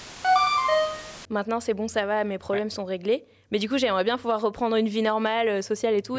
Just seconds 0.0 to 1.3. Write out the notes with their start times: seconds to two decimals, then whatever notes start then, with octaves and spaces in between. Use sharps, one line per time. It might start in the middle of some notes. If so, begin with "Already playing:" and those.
0.25 F#5
0.36 D6
0.47 D6
0.58 C6
0.68 D#5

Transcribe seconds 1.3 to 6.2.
Maintenant, c'est bon, ça va, mes problèmes sont réglés. Mais du coup, j'aimerais bien pouvoir reprendre une vie normale, euh, sociale et tout.